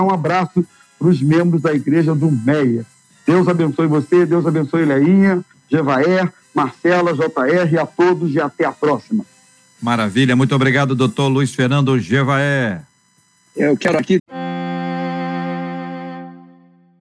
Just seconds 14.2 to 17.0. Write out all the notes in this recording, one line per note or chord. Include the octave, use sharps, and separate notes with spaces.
F3 C4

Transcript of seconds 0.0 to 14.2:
um abraço para os membros da igreja do Meia. Deus abençoe você, Deus abençoe Leinha, Jevaer, Marcela, JR, e a todos e até a próxima. Maravilha, muito obrigado, doutor Luiz Fernando Jevaer. Eu quero aqui